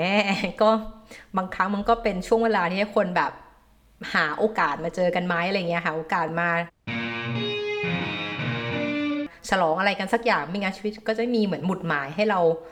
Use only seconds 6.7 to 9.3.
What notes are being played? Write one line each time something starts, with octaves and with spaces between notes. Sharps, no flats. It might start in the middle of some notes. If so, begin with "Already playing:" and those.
A#2
G#4
F2 F3
D#4 G#5
D#2 A#2
D4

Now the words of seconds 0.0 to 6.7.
ก็บางครั้งมันก็เป็นช่วงเวลาที่ให้คนแบบหาโอกาสมาเจอกันไหมอะไรเงี้ยหาโอกาสมา